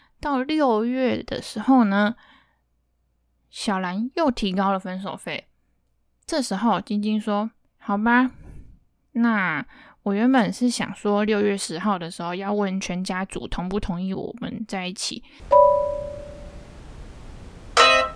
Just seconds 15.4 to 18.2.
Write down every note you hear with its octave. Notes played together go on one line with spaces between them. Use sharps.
C#5 D5 B5
C4 D#5 E5